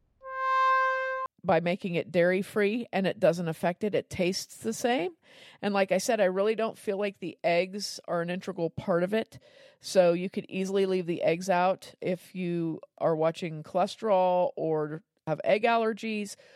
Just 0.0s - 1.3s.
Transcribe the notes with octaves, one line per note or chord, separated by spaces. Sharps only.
C5